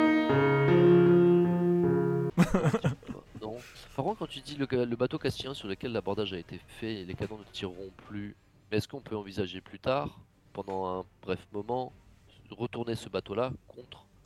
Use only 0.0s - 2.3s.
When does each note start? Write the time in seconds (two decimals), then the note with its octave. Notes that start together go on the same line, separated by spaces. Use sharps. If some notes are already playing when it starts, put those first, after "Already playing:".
Already playing: A#3 D#4
0.29 C#3
0.68 F3
1.06 F3
1.45 F3
1.83 C#3